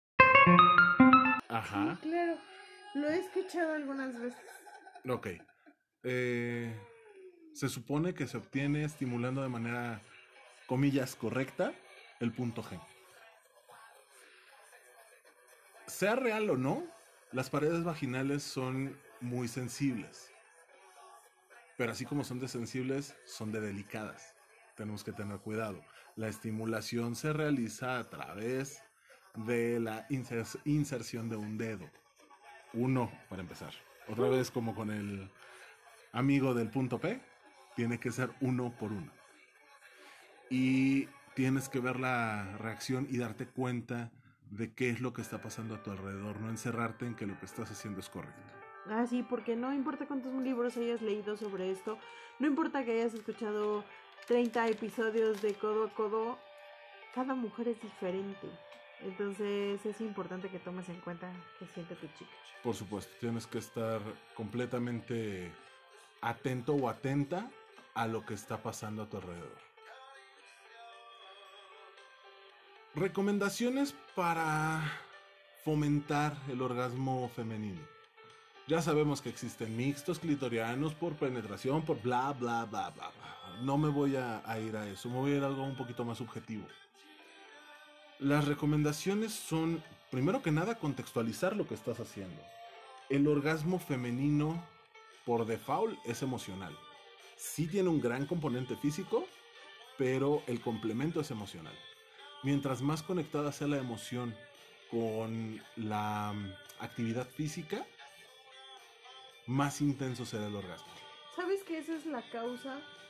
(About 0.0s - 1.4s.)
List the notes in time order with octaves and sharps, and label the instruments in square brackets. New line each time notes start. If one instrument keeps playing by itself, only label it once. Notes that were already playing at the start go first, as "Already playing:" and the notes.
[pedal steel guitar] C5
C#5
F3
D#6
F6
C4
E6
A5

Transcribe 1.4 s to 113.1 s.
Ajá. Sí, claro. Lo he escuchado algunas veces. Ok. Eh, Se supone que se obtiene estimulando de manera, comillas, correcta el punto G. Sea real o no, las paredes vaginales son muy sensibles. Pero así como son de sensibles, son de delicadas. Tenemos que tener cuidado. La estimulación se realiza a través de la inser- inserción de un dedo. Uno, para empezar. Otra vez como con el amigo del punto P, tiene que ser uno por uno. Y tienes que ver la reacción y darte cuenta de qué es lo que está pasando a tu alrededor, no encerrarte en que lo que estás haciendo es correcto. Ah, sí, porque no importa cuántos libros hayas leído sobre esto, no importa que hayas escuchado 30 episodios de codo a codo, cada mujer es diferente. Entonces es importante que tomes en cuenta qué siente tu chica. Por supuesto, tienes que estar completamente atento o atenta a lo que está pasando a tu alrededor. Recomendaciones para fomentar el orgasmo femenino. Ya sabemos que existen mixtos clitorianos por penetración, por bla, bla, bla, bla, bla. No me voy a, ir a eso, me voy a ir a algo un poquito más subjetivo. Las recomendaciones son, primero que nada, contextualizar lo que estás haciendo. El orgasmo femenino, por default, es emocional. Sí tiene un gran componente físico, pero el complemento es emocional. Mientras más conectada sea la emoción con la mm, actividad física, más intenso será el orgasmo. ¿Sabes que esa es la causa